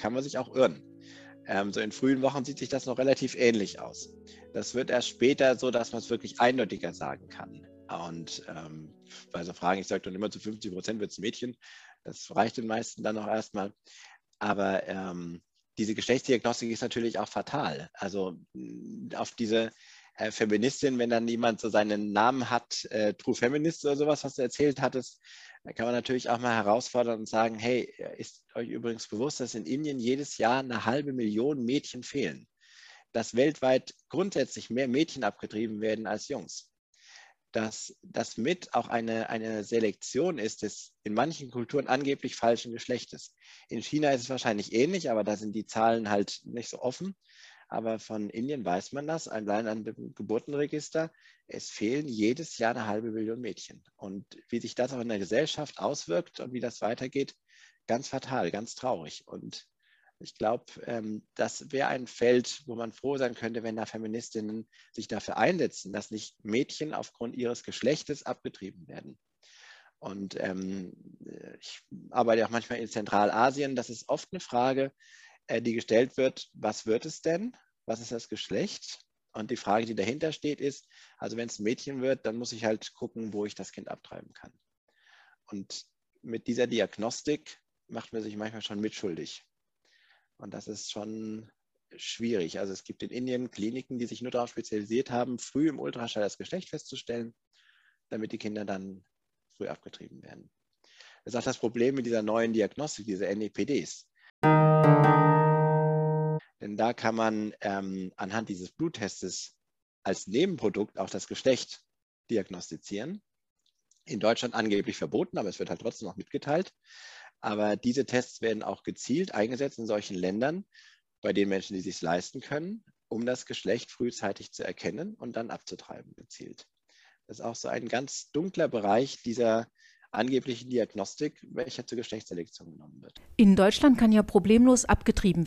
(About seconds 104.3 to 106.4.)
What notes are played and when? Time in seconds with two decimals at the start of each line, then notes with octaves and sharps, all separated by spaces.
104.43 D#3
104.83 D3
105.04 D#3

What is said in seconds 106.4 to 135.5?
Denn da kann man ähm, anhand dieses Bluttestes als Nebenprodukt auch das Geschlecht diagnostizieren. In Deutschland angeblich verboten, aber es wird halt trotzdem noch mitgeteilt. Aber diese Tests werden auch gezielt eingesetzt in solchen Ländern, bei den Menschen, die sich leisten können, um das Geschlecht frühzeitig zu erkennen und dann abzutreiben gezielt. Das ist auch so ein ganz dunkler Bereich dieser angeblichen Diagnostik, welcher zur Geschlechtsselektion genommen wird. In Deutschland kann ja problemlos abgetrieben